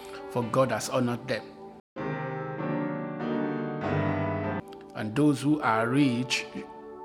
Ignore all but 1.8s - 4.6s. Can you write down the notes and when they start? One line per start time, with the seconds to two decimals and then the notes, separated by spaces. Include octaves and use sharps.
1.96 C3 D#3 G#3 C4
2.58 D#3 F#3 A#3 D4
3.20 D3 G3 A#3 D#4 F#4
3.81 G2 D#3 G#3 B3 E4
4.44 C3 F3 G#3